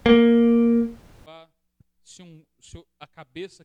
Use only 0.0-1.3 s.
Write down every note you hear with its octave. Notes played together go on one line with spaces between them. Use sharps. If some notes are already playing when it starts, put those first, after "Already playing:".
A#3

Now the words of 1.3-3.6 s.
há se, um, se a cabeça